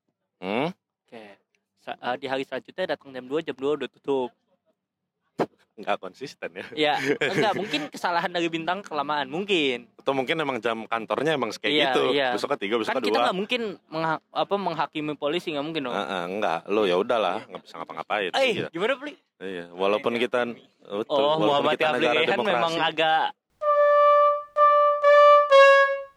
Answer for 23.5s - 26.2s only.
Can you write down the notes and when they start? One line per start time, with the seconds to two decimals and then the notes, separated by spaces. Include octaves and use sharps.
23.63 D5
24.57 D5
25.03 D5
25.51 C#5